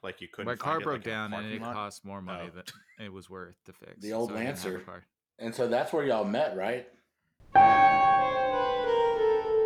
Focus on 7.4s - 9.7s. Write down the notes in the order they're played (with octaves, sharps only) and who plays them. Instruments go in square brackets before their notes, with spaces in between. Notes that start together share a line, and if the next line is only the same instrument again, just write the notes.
[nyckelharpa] C#5 [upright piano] G5
[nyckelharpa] C5
B4
A#4
A4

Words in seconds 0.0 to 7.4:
Like you couldn't? My find car it, broke like, down and it lot? cost more money Oh. than it was worth to fix. The old so I didn't have a Lancer. And so that's where y'all met, right?